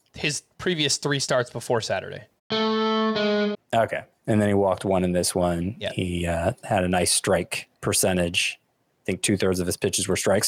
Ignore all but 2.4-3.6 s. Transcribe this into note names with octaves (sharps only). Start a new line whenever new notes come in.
A3
G#3